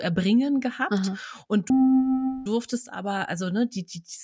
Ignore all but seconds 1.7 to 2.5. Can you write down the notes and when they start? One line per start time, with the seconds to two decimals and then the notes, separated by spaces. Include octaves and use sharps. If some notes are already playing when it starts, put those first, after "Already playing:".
Already playing: C4